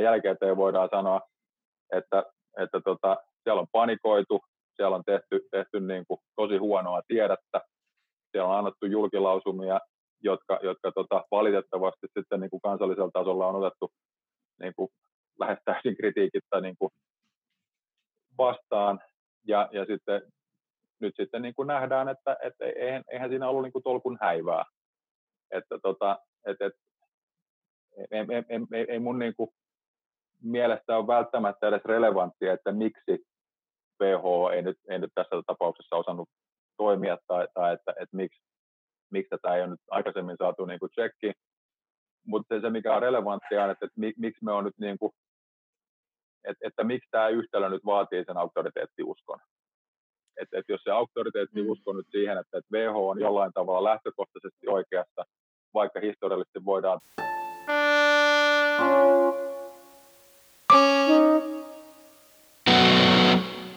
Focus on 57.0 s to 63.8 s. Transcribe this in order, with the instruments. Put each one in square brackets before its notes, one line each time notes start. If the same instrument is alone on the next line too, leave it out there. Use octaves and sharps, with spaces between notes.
[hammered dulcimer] A5
[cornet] D4
[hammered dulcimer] C#4 F4
[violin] C#4 [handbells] D6
[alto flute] D#4
[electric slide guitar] F#3 A3 B3 F#4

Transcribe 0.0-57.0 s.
jälkeen voidaan sanoa, että, että tota, siellä on panikoitu, siellä on tehty, tehty niin kuin tosi huonoa tiedettä, siellä on annettu julkilausumia jotka, jotka tota, valitettavasti sitten niin kuin kansallisella tasolla on otettu niin kuin lähes täysin kritiikittä niin kuin vastaan. Ja, ja sitten, nyt sitten niin kuin nähdään, että, että eihän, eihän siinä ollut niin kuin tolkun häivää. Että tota, et, et, ei, ei, ei, ei mun niin kuin mielestä ole välttämättä edes relevanttia, että miksi WHO ei nyt, ei nyt tässä tapauksessa osannut toimia tai, tai että, että miksi miksi tätä ei ole nyt aikaisemmin saatu niin kuin tsekki. Mutta se, mikä on relevanttia, on, että, että miksi me on nyt niin kuin, että, että miksi tämä yhtälö nyt vaatii sen auktoriteettiuskon. Että, että jos se auktoriteettiusko mm. nyt siihen, että, että WHO on jollain tavalla lähtökohtaisesti oikeassa, vaikka historiallisesti voidaan